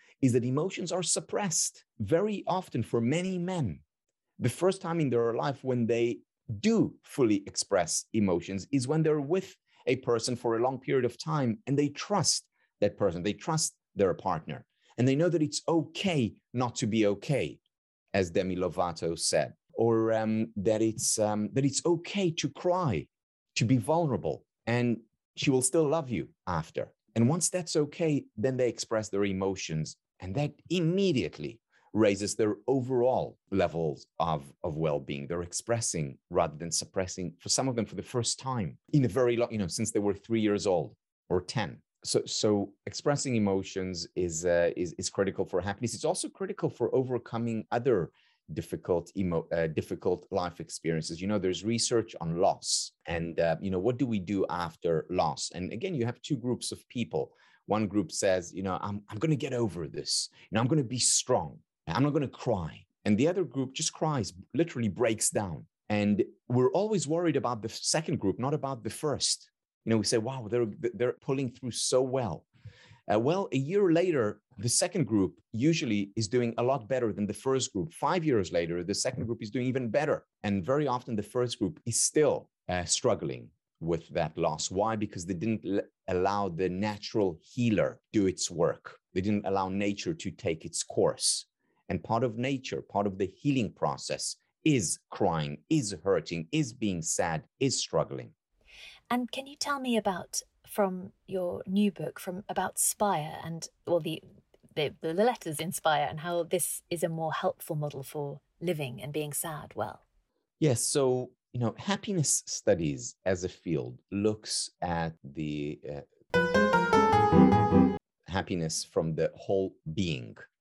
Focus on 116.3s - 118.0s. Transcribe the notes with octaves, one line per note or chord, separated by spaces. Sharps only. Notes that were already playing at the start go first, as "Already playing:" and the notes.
F3 B4
G#3 C#4 C5
F3 A#4
G#3 C#4 A4
A2 G#4
E3 G3 C4
A2 G#4
E3 G3 C4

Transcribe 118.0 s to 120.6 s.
happiness from the whole being